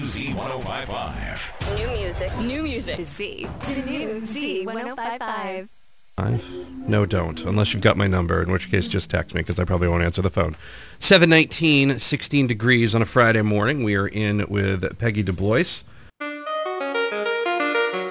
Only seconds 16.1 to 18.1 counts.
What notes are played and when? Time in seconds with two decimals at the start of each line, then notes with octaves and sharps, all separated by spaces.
16.21 D4
16.46 D#5
16.65 F#4
16.80 C#4
16.94 A#4
17.12 G#3
17.25 A#4
17.46 F4
17.60 D4
17.75 A#4
17.93 F#3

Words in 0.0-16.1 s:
Z1055. New music. New music. Z. The new Z1055. Five? No, don't. Unless you've got my number, in which case just text me because I probably won't answer the phone. 719, 16 degrees on a Friday morning. We are in with Peggy DeBlois